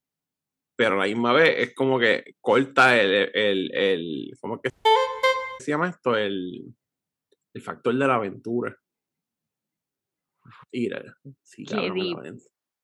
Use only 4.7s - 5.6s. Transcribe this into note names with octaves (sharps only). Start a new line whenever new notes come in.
A4
C5
C5